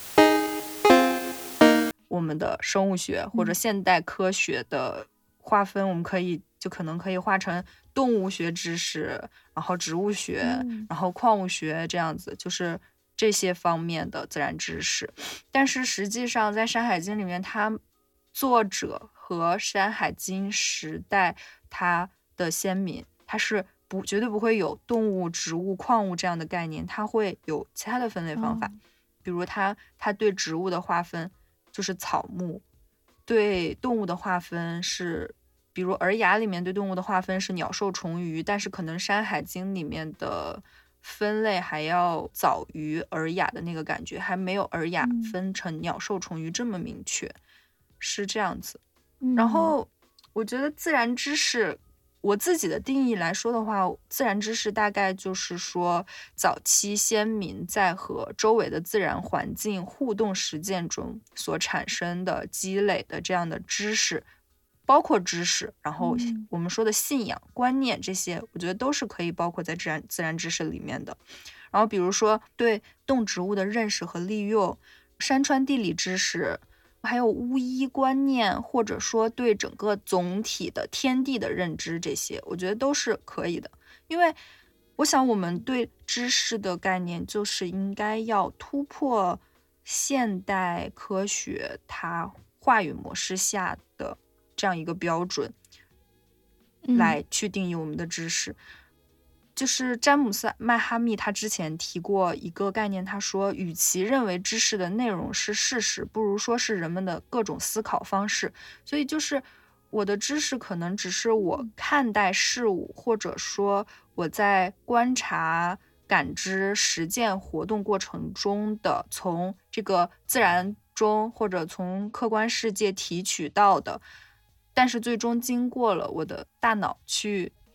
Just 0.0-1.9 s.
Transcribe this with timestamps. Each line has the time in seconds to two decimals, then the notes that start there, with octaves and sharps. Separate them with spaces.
0.18 D#4 G#4
0.85 G#4
0.90 C4 F4
1.61 A#3 D#4